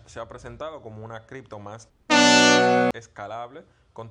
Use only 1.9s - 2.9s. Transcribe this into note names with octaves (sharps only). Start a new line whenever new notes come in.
B2 F#3 B3 D4